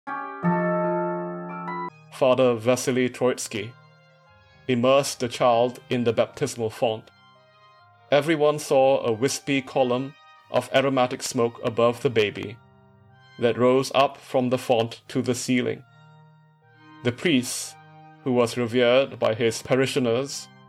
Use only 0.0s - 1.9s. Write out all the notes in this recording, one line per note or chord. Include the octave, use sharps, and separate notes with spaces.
C#4 G4
F3 A4 D#5
F4
D6 E6 F6
B5